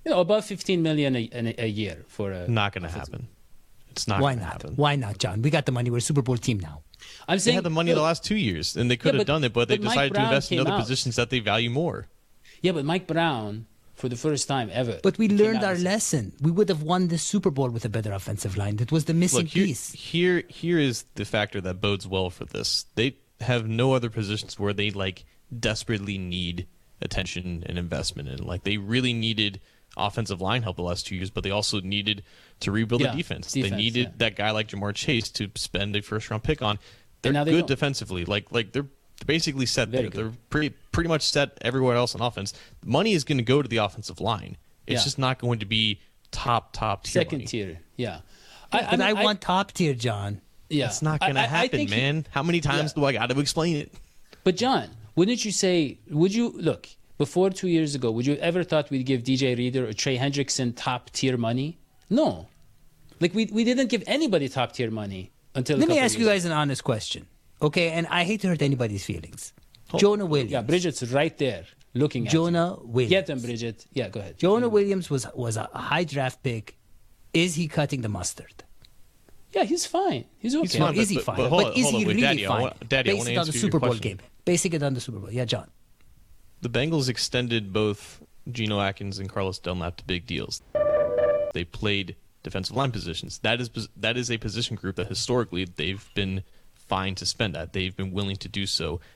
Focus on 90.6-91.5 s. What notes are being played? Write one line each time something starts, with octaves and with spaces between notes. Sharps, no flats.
D5
D5
B4
D5